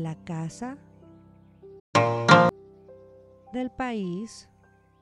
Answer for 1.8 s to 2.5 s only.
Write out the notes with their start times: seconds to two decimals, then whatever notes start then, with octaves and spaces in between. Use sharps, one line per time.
1.95 A#2
2.28 F3 A#3